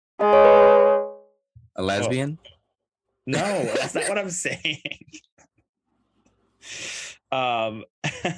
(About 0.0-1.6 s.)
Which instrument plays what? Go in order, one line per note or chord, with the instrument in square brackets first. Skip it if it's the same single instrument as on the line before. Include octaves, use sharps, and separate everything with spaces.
[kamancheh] G#3 [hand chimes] D#5
[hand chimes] C#5
B4
C#5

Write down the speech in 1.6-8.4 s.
A lesbian? Oh. No, that's not what I'm saying. um,